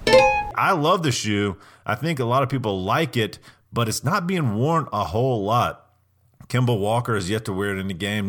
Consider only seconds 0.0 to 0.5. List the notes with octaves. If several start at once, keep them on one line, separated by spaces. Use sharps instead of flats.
A4
C5
G#5